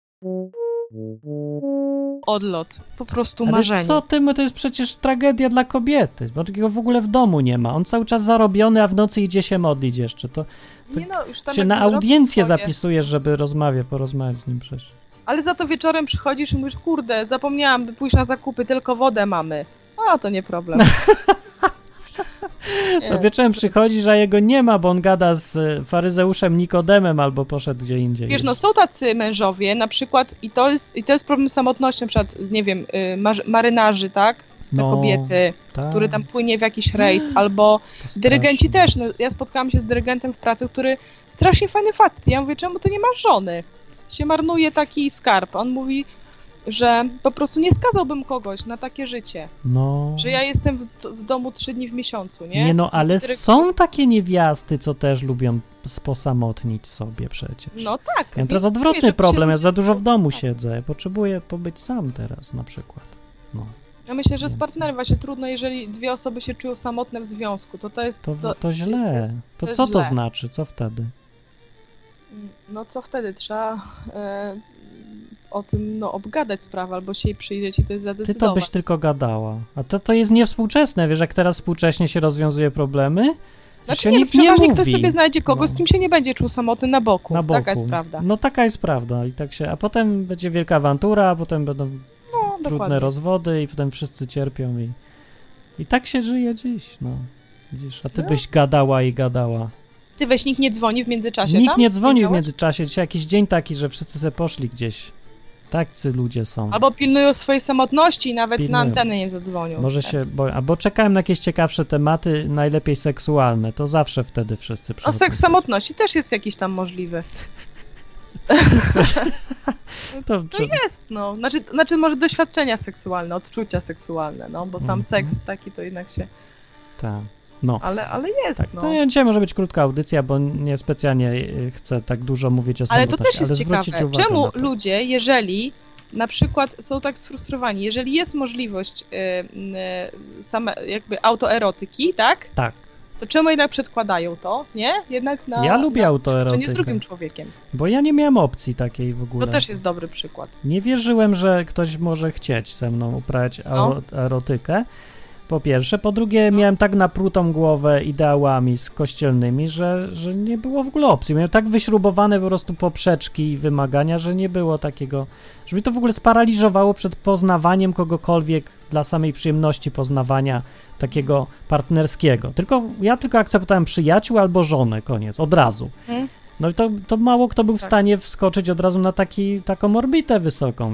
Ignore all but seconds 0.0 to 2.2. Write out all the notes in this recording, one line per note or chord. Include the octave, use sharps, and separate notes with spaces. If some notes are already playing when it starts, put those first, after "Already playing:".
F#3
A#4
A2
D3
C#4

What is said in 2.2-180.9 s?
odlot. Po prostu Ale marzenie. co ty, to jest przecież tragedia dla kobiety, bo takiego w ogóle w domu nie ma. On cały czas zarobiony, a w nocy idzie się modlić jeszcze. To Nie no, już tam się na audiencję zapisujesz, żeby rozmawiać, porozmawiać z nim przecież. Ale za to wieczorem przychodzisz i mówisz, kurde, zapomniałam pójść na zakupy, tylko wodę mamy. A, to nie problem. Nie. No wieczorem przychodzisz, a jego nie ma, bo on gada z e, faryzeuszem Nikodemem albo poszedł gdzie indziej. Wiesz, no są tacy mężowie, na przykład, i to jest, i to jest problem samotności, na przykład, nie wiem, y, marzy- marynarzy, tak? Te No, kobiety, tak, który tam płynie w jakiś rejs, albo to dyrygenci też. No, ja spotkałam się z dyrygentem w pracy, który strasznie fajny facet. Ja mówię, czemu ty nie masz żony? Się marnuje taki skarb. On mówi, że po prostu nie skazałbym kogoś na takie życie. No. Że ja jestem w, w domu trzy dni w miesiącu, nie? Nie no, ale są takie niewiasty, co też lubią sposamotnić sobie przecież. No tak. Ja teraz odwrotny mówię, problem, ja się za dużo w domu siedzę, ja potrzebuję pobyć sam teraz na przykład. No, Ja myślę, że z partnerem właśnie trudno, jeżeli dwie osoby się czują samotne w związku, to to jest... to, to, to źle. jest- To jest co to źle. znaczy? Co wtedy? No co wtedy? Trzeba e, o tym no, obgadać sprawę, albo się jej przyjrzeć i to jest Ty zadecydować. to byś tylko gadała. A to, to jest niewspółczesne, wiesz, jak teraz współcześnie się rozwiązuje problemy, Znaczy nie, nikt nie mówi. ktoś sobie znajdzie kogoś, No. z kim się nie będzie czuł samotny na boku. na boku. Taka jest prawda. No taka jest prawda i tak się, a potem będzie wielka awantura, a potem będą No, trudne dokładnie. rozwody i potem wszyscy cierpią i, i tak się żyje dziś, no. Widzisz, a ty No. byś gadała i gadała. Ty weź, nikt nie dzwoni w międzyczasie Nikt tam? nie dzwoni w międzyczasie, dzisiaj jakiś dzień taki, że wszyscy se poszli gdzieś. Tacy ludzie są. Albo pilnują swojej samotności i nawet Pilnują. na antenę nie zadzwonią. Może Tak. się boję, albo czekałem na jakieś ciekawsze tematy, najlepiej seksualne, to zawsze wtedy wszyscy O przychodzą. seks samotności też jest jakiś tam możliwy. To, czy, Jest, no. Znaczy, znaczy może doświadczenia seksualne, odczucia seksualne, no, bo sam Mhm. seks taki to jednak się... tak. No. Ale, ale jest, Tak, no. to nie, dzisiaj może być krótka audycja, bo nie specjalnie y, chcę tak dużo mówić o Ale to też jest zwrócić ciekawe. Czemu ludzie, jeżeli na przykład są tak sfrustrowani, jeżeli jest możliwość y, y, same, jakby autoerotyki, tak? Tak. To czemu jednak przedkładają to, nie? Jednak na... Ja lubię na autoerotykę. nie z drugim człowiekiem. Bo ja nie miałem opcji takiej w ogóle. To też jest dobry przykład. Nie wierzyłem, że ktoś może chcieć ze mną uprawiać No. ero- erotykę. Po pierwsze. Po drugie, miałem tak naprutą głowę ideałami z kościelnymi, że, że nie było w ogóle opcji. Miałem tak wyśrubowane po prostu poprzeczki i wymagania, że nie było takiego, że mnie to w ogóle sparaliżowało przed poznawaniem kogokolwiek dla samej przyjemności poznawania takiego partnerskiego. Tylko ja tylko akceptowałem przyjaciół albo żonę, koniec, od razu. Hmm? No i to, to mało kto był w Tak. stanie wskoczyć od razu na taki, taką orbitę wysoką,